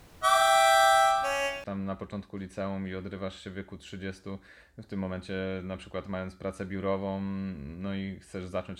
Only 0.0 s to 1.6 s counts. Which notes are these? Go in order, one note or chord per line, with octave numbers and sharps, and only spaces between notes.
E5 G5 D6
C#4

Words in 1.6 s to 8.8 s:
tam na początku liceum i odrywasz się w wieku 30, w tym momencie na przykład mając pracę biurową, no i chcesz zacząć